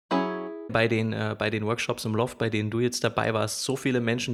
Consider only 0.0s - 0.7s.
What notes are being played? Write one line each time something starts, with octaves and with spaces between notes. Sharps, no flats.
F#3 C#4 E4 G#4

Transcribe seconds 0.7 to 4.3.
bei den, äh, bei den Workshops im Loft, bei denen du jetzt dabei warst, so viele Menschen,